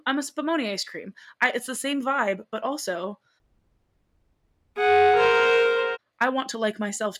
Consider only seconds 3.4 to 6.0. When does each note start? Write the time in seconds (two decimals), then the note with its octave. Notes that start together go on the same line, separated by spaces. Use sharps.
4.77 G#4 F#5
5.15 A#4 C5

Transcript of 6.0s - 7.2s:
I want to like myself